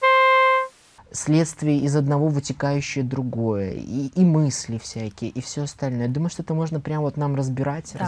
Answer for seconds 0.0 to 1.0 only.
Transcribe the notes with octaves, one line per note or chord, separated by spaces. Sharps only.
C5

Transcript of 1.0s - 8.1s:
следствие из одного вытекающее другое, и, и мысли всякие, и все остальное. Я думаю, что это можно прямо вот нам разбирать, Да.